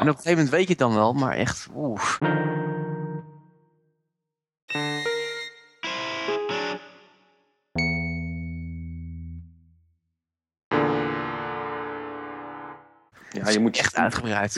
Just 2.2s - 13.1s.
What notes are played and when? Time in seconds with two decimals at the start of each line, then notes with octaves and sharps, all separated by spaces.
2.22 D3 D#3 F3 A#4 A#5 G6
4.70 D3 A#6 C7 E7
5.06 A#4
5.84 E4 C5
6.28 G#4
6.51 F#3 D4
7.76 E2 C#7
10.71 E2 A#2 D3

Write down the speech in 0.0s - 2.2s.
En op een gegeven moment weet je het dan wel, maar echt, oeh,